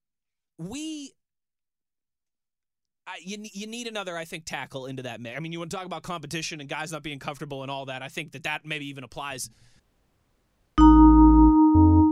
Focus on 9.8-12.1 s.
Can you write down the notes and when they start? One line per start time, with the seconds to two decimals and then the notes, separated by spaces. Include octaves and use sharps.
10.78 A1 D#4 A#5
11.74 F2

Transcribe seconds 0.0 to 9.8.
we. I, you, you need another, I think, tackle into that mix. I mean, you want to talk about competition and guys not being comfortable and all that. I think that that maybe even applies